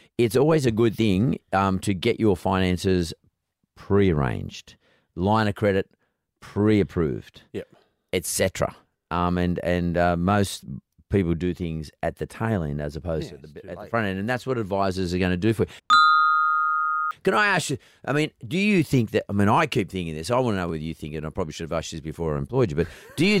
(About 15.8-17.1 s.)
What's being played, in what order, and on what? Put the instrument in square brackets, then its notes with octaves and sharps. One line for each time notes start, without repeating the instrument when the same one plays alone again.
[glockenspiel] D#6 F6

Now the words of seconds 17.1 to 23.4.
Can I ask you? I mean, do you think that? I mean, I keep thinking this. I want to know whether you think it. and I probably should have asked you this before I employed you, but do you